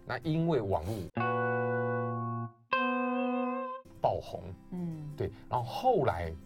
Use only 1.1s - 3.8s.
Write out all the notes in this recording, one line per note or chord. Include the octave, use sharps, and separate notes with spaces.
A#2 F#4 B4
B3 C5